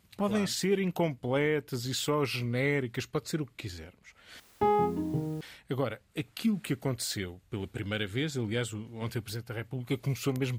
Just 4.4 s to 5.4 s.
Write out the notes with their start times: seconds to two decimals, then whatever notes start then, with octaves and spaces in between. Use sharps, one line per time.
4.61 G#3 G#4
4.79 F2
4.96 D#4
5.14 D#3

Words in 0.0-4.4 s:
Podem claro. ser incompletas e só genéricas, pode ser o que quisermos.